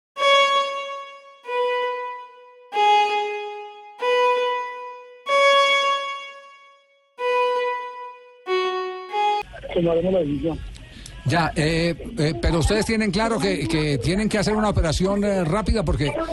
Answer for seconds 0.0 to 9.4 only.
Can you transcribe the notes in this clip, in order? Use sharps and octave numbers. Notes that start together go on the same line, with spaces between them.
C#5
B4
G#4
B4
C#5
B4
F#4
G#4